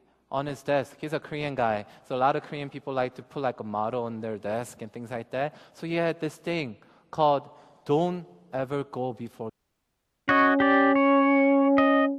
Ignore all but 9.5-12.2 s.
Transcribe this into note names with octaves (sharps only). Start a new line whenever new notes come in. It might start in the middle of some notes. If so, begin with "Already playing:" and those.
C#4 F#4 C#5 D#5
G4 D5
C#5
D#5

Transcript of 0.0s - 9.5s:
on his desk. He's a Korean guy. So a lot of Korean people like to put like a motto on their desk and things like that. So he had this thing called don't ever go before